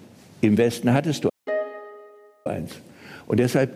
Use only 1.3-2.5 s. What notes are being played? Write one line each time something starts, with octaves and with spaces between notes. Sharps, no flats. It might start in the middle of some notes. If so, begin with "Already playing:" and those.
G#4 D#5